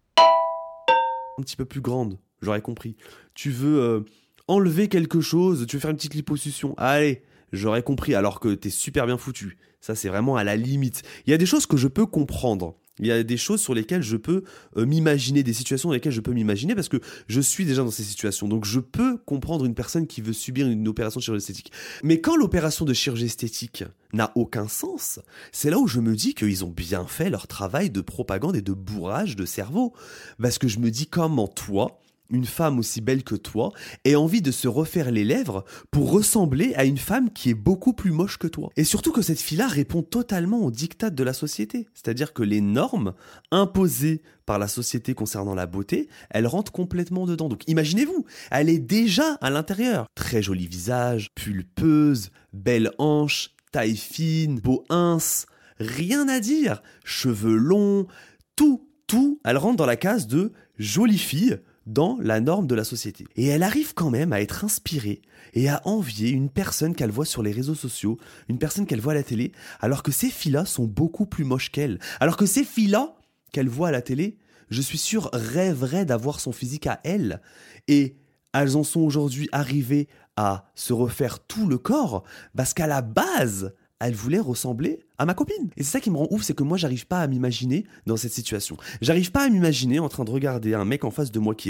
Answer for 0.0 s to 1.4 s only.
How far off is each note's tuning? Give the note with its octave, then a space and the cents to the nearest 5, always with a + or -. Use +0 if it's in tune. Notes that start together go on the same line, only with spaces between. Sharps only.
E5 +0 G5 +5 B5 +0
C5 +0 A#5 -30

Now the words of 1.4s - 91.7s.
un petit peu plus grande. J'aurais compris. Tu veux euh, enlever quelque chose. Tu veux faire une petite liposuction. Allez, j'aurais compris. Alors que t'es super bien foutu. Ça, c'est vraiment à la limite. Il y a des choses que je peux comprendre. Il y a des choses sur lesquelles je peux euh, m'imaginer, des situations dans lesquelles je peux m'imaginer parce que je suis déjà dans ces situations. Donc je peux comprendre une personne qui veut subir une opération de chirurgie esthétique. Mais quand l'opération de chirurgie esthétique n'a aucun sens, c'est là où je me dis qu'ils ont bien fait leur travail de propagande et de bourrage de cerveau. Parce que je me dis comment toi, une femme aussi belle que toi ait envie de se refaire les lèvres pour ressembler à une femme qui est beaucoup plus moche que toi. Et surtout que cette fille-là répond totalement aux dictats de la société. C'est-à-dire que les normes imposées par la société concernant la beauté, elles rentrent complètement dedans. Donc imaginez-vous, elle est déjà à l'intérieur. Très joli visage, pulpeuse, belle hanche, taille fine, beau ins, rien à dire. Cheveux longs, tout, tout, elle rentre dans la case de jolie fille dans la norme de la société. Et elle arrive quand même à être inspirée et à envier une personne qu'elle voit sur les réseaux sociaux, une personne qu'elle voit à la télé, alors que ces filles-là sont beaucoup plus moches qu'elle. Alors que ces filles-là qu'elle voit à la télé, je suis sûr, rêveraient d'avoir son physique à elle. Et elles en sont aujourd'hui arrivées à se refaire tout le corps parce qu'à la base, elle voulait ressembler à ma copine. Et c'est ça qui me rend ouf, c'est que moi j'arrive pas à m'imaginer dans cette situation. J'arrive pas à m'imaginer en train de regarder un mec en face de moi qui